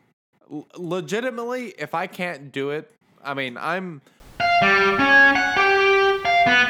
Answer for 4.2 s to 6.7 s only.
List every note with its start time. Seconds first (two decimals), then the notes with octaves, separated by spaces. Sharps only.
4.41 F5
4.62 G3
4.99 C#4
5.35 F#5
5.56 G4
6.25 F5
6.47 B3